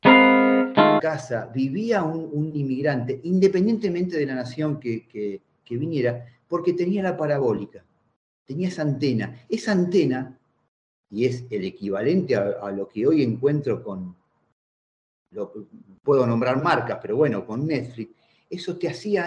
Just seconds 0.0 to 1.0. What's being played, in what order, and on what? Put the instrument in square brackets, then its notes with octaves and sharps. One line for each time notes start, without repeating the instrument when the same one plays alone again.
[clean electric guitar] G#3 B3 C4 A#4 B4 F5
D#3 G#3 A3 F4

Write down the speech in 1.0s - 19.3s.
casa vivía un, inmigrante, independientemente de la nación que, viniera, porque tenía la parabólica, tenía esa antena. Esa antena, y es el equivalente a, a lo que hoy encuentro con, lo- puedo nombrar marcas, pero bueno, con Netflix, eso te hacía